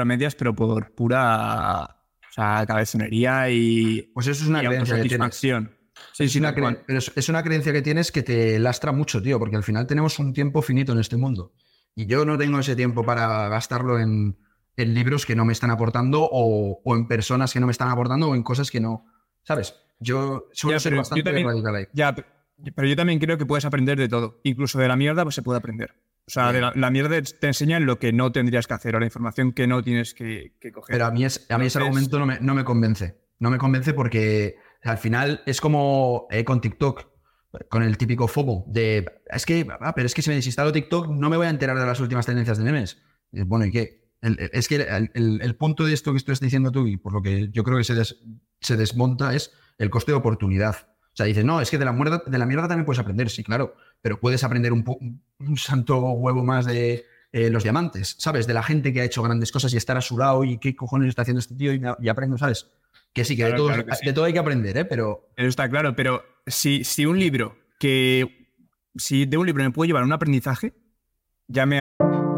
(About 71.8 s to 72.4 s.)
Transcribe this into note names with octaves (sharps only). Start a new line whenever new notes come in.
D3 F3 D4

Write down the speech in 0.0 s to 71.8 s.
medias, pero por pura o sea, cabezonería y. Pues eso es una creencia que tienes. Sí, sí, una es una creencia que tienes que te lastra mucho, tío, porque al final tenemos un tiempo finito en este mundo. Y yo no tengo ese tiempo para gastarlo en, en libros que no me están aportando o, en personas que no me están aportando o en cosas que no. ¿Sabes? Yo suelo ser bastante radical ahí. Ya, pero yo también creo que puedes aprender de todo. Incluso de la mierda pues se puede aprender. O sea, de la, mierda te enseña lo que no tendrías que hacer o la información que no tienes que, coger. Pero a mí, es, a mí ese argumento no me, no me, convence. No me convence porque al final es como eh, con TikTok, con el típico FOMO de es que, ah, pero es que si me desinstalo TikTok no me voy a enterar de las últimas tendencias de memes. bueno, ¿y qué? es que el, punto de esto que estás diciendo tú, y por lo que yo creo que se, se desmonta, es el coste de oportunidad. O sea, dices, no, es que de la, mierda, de la mierda también puedes aprender, sí, claro, pero puedes aprender un, un santo huevo más de eh, los diamantes, ¿sabes? De la gente que ha hecho grandes cosas y estar a su lado y qué cojones está haciendo este tío y, aprendo, ¿sabes? Que sí, que, de, todo, hay que aprender, ¿eh? Pero... Eso está claro, pero si, si un libro que... Si de un libro me puedo llevar un aprendizaje, ya me